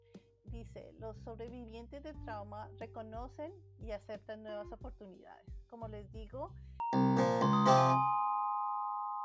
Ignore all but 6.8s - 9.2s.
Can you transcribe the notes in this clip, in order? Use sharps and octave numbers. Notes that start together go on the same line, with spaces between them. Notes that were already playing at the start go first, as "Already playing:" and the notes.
Already playing: A#5
C2
A#2 F3
C#2 C6
D#6
C3 F3 C4 G4 C6
G#5
G#5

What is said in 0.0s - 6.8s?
Dice, los sobrevivientes de trauma reconocen y aceptan nuevas oportunidades. Como les digo,